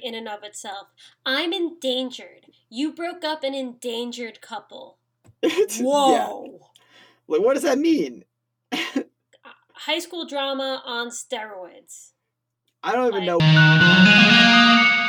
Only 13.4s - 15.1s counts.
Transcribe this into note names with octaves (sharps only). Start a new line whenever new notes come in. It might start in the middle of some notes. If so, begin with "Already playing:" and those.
Already playing: D#3
F#6
F3 F#6
F#3
G#3 D#7
A#3
G#3
A#3 F#6
D#6
C#7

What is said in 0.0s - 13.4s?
in and of itself. I'm endangered. You broke up an endangered couple. Yeah. Whoa. Like what does that mean? High school drama on steroids. I don't even Like- know